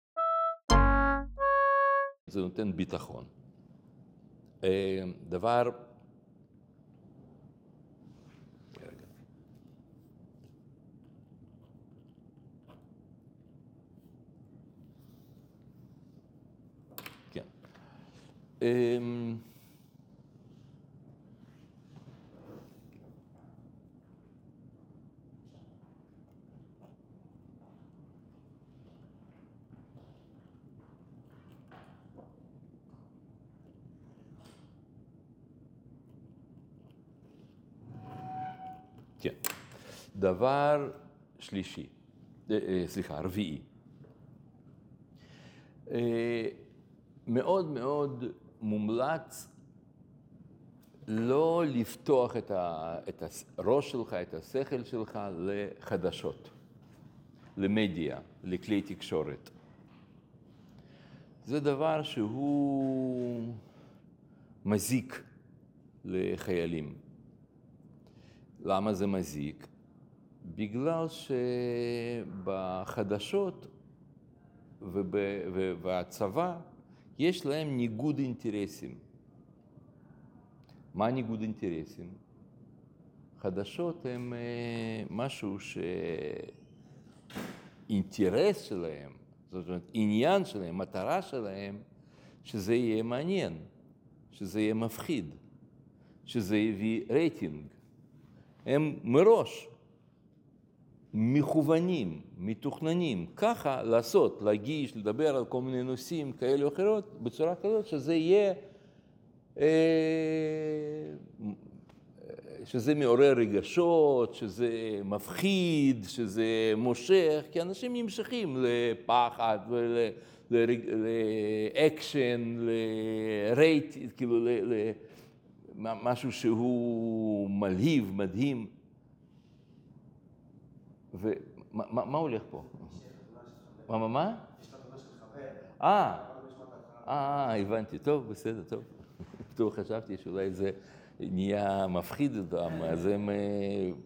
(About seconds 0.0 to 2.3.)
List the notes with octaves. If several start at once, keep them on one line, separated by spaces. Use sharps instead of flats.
E5
G1 A#3 C#4 C6
C#5